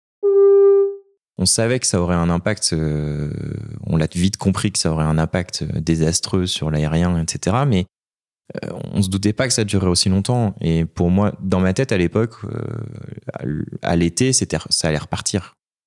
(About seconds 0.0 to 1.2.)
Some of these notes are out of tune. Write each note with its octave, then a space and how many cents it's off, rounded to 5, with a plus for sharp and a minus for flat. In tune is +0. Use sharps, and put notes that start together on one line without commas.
G4 +25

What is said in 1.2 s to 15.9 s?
on savait que ça aurait un impact, euh, on l'a vite compris que ça aurait un impact euh, désastreux sur l'aérien, etc. Mais euh, on se doutait pas que ça durerait aussi longtemps. Et pour moi, dans ma tête à l'époque, à l'été, c'était, ça allait repartir